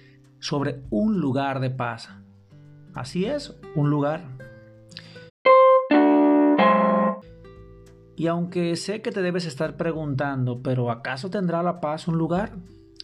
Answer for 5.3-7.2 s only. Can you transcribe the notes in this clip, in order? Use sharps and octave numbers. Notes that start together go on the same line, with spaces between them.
C5
D4 F#4
F#3 G#3 C5 E5 G#5 C6